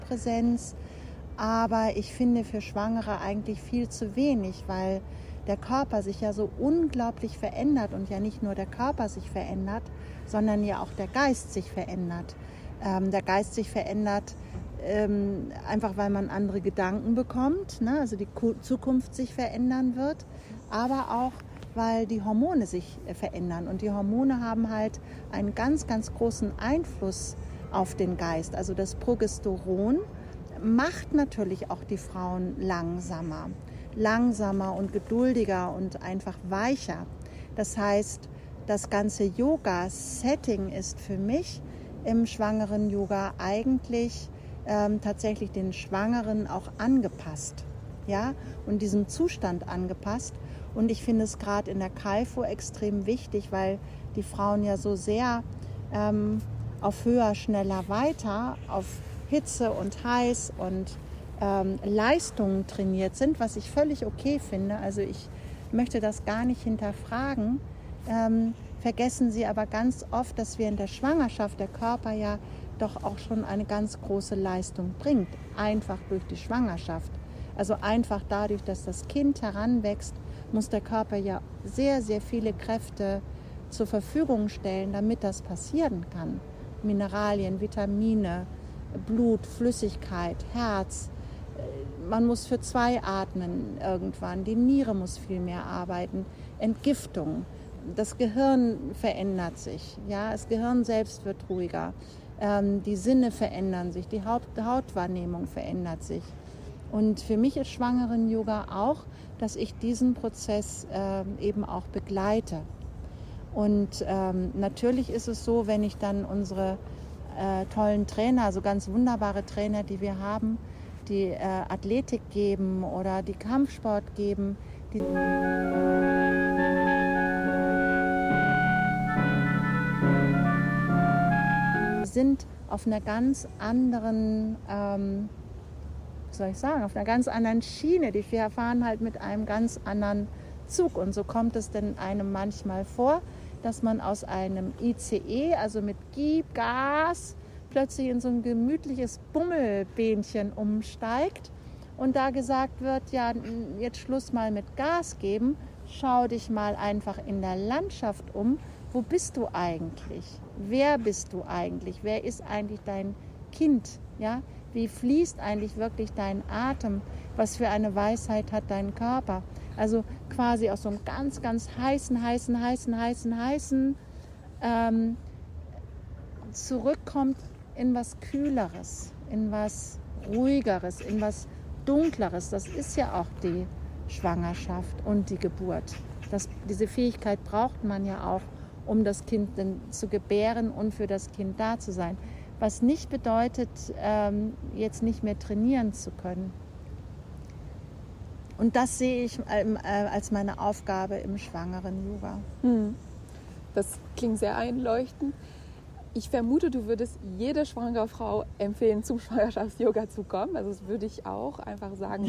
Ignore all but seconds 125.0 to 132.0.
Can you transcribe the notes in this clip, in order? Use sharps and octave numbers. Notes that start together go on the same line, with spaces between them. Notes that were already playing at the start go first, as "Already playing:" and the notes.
Already playing: F#3 C#4 F#4 A4 C#5
G#5
F#5
F5
F#3 C#4 F#4 A4 C#5 F#5
G#5
G#5
F#3 C#4 F#4 A4 C#5 A5
A5
G#5
F#5
F#3 C#4 F#4 A4 C#5
C#3 F3 G#3 D4
A4
C#3 F3 G#3 D4 B4
A4
B4
A4
B4
A4
C#3 F3 G#3 D4 B4
F5
D5
C#3 F3 G#3 D4 F5
G#5
A3 F4 G#4 F#5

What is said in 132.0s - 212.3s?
sind auf einer ganz anderen, ähm, wie soll ich sagen, auf einer ganz anderen Schiene. Die fahren halt mit einem ganz anderen Zug. Und so kommt es denn einem manchmal vor, dass man aus einem ICE, also mit Gib, Gas, plötzlich in so ein gemütliches Bummelbähnchen umsteigt und da gesagt wird, ja, jetzt Schluss mal mit Gas geben, schau dich mal einfach in der Landschaft um. Wo bist du eigentlich? Wer bist du eigentlich? Wer ist eigentlich dein Kind? Ja? Wie fließt eigentlich wirklich dein Atem? Was für eine Weisheit hat dein Körper? Also quasi aus so einem ganz, ganz heißen, heißen, heißen, heißen, heißen ähm, zurückkommt in was Kühleres, in was Ruhigeres, in was Dunkleres. Das ist ja auch die Schwangerschaft und die Geburt. Das, diese Fähigkeit braucht man ja auch, um das Kind zu gebären und für das Kind da zu sein. Was nicht bedeutet, ähm, jetzt nicht mehr trainieren zu können. Und das sehe ich ähm, äh, als meine Aufgabe im schwangeren Yoga. Hm. Das klingt sehr einleuchtend. Ich vermute, du würdest jede schwangere Frau empfehlen, zum Schwangerschafts-Yoga zu kommen. Also das würde ich auch einfach sagen,